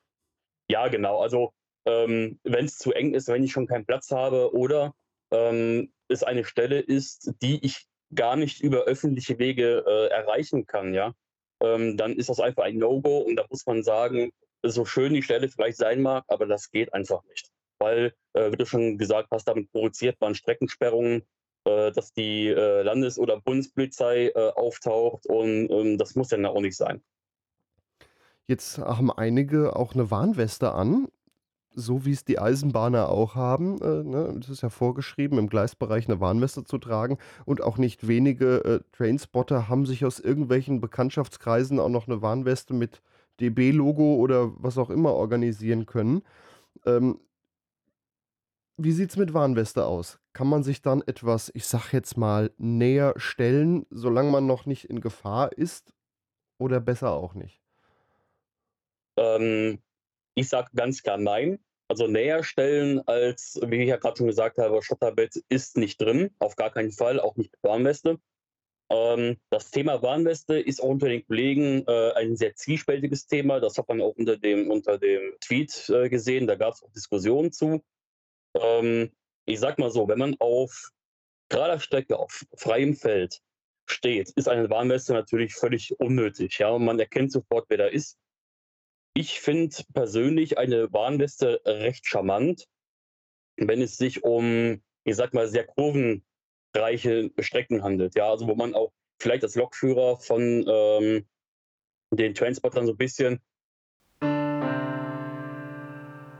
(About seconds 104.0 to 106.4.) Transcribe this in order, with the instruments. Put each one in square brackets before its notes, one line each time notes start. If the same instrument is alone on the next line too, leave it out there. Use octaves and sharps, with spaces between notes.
[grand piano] D3 D4
C3 C4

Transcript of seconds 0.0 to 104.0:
Ja, genau. Also ähm, wenn es zu eng ist, wenn ich schon keinen Platz habe oder ähm, es eine Stelle ist, die ich gar nicht über öffentliche Wege äh, erreichen kann, ja, ähm, dann ist das einfach ein No-Go und da muss man sagen, so schön die Stelle vielleicht sein mag, aber das geht einfach nicht. Weil, äh, wie du schon gesagt hast, damit provoziert man Streckensperrungen, äh, dass die äh, Landes- oder Bundespolizei äh, auftaucht und ähm, das muss dann auch nicht sein. Jetzt haben einige auch eine Warnweste an, so wie es die Eisenbahner auch haben. Äh, ne? Es ist ja vorgeschrieben, im Gleisbereich eine Warnweste zu tragen. Und auch nicht wenige äh, Trainspotter haben sich aus irgendwelchen Bekanntschaftskreisen auch noch eine Warnweste mit DB-Logo oder was auch immer organisieren können. Ähm, wie sieht es mit Warnweste aus? Kann man sich dann etwas, ich sag jetzt mal, näher stellen, solange man noch nicht in Gefahr ist? Oder besser auch nicht? Ähm, ich sage ganz klar nein. Also näher stellen als, wie ich ja gerade schon gesagt habe, Schotterbett ist nicht drin, auf gar keinen Fall, auch nicht mit Warnweste. Ähm, das Thema Warnweste ist auch unter den Kollegen äh, ein sehr zwiespältiges Thema. Das hat man auch unter dem, unter dem Tweet äh, gesehen. Da gab es auch Diskussionen zu. Ähm, ich sag mal so, wenn man auf gerader Strecke, auf freiem Feld steht, ist eine Warnweste natürlich völlig unnötig. Ja, und man erkennt sofort, wer da ist. Ich finde persönlich eine Warnweste recht charmant, wenn es sich um, ich sag mal, sehr kurvenreiche Strecken handelt. Ja, also wo man auch vielleicht als Lokführer von ähm, den Transportern so ein bisschen